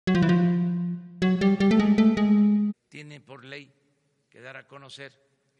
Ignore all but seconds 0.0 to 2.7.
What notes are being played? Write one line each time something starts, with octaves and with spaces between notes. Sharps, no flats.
F#3
F3
E3
F3
F#3
G3
G3
A3
G#3
A3
G#3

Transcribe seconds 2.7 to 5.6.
tiene por ley que dar a conocer